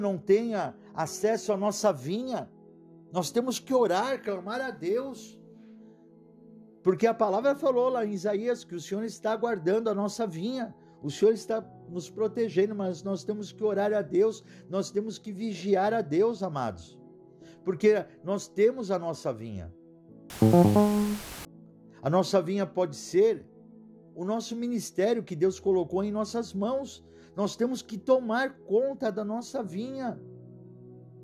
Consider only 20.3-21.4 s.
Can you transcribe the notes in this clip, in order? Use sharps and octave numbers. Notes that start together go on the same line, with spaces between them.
A2
F3
G#2
G#3